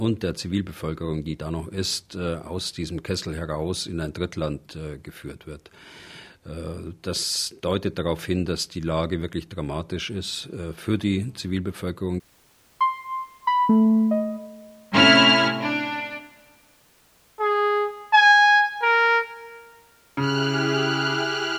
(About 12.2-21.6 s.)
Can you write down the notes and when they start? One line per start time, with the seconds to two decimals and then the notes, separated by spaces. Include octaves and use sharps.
12.81 C6
13.47 B5
13.69 A3
14.11 D#5
14.93 A2 C3 C#4 E4 F6
15.60 D4
17.40 G#4
18.13 G#5
18.82 A#4
20.17 C#3 E4 G4 G#4 F6 F#6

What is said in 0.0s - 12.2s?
und der Zivilbevölkerung, die da noch ist, aus diesem Kessel heraus in ein Drittland geführt wird. Das deutet darauf hin, dass die Lage wirklich dramatisch ist für die Zivilbevölkerung,